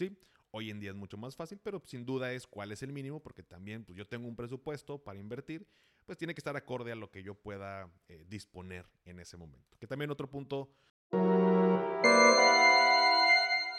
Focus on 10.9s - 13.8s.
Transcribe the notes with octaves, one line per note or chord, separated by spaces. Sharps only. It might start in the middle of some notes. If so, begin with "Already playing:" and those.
F#3 E4 G4 A#4
A#3 B4 C5 D5 C7
F5 F#5 B5